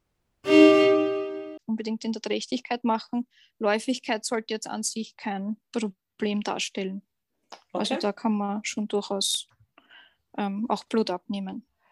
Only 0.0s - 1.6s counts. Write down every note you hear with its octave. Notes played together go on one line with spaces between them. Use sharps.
D#4 G4